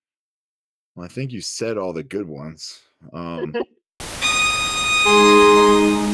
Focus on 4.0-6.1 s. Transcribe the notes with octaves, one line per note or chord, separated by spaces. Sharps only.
D#6
G#3 D#4 G#4 C6